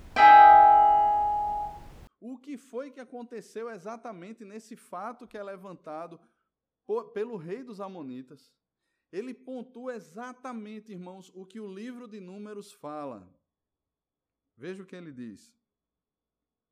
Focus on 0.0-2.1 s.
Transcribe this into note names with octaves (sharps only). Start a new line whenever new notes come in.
D#4 G#4 E5 G5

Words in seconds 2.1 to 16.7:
o que foi que aconteceu exatamente nesse fato que é levantado por, pelo rei dos Amonitas. Ele pontua exatamente, irmãos, o que o livro de Números fala. Veja o que ele diz.